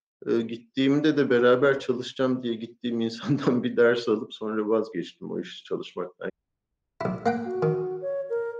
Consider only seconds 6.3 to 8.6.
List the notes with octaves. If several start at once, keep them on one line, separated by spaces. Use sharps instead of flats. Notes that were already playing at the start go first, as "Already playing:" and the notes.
B1 E4
A#3 F#5 G5
F#4
D#3
C#5
A#4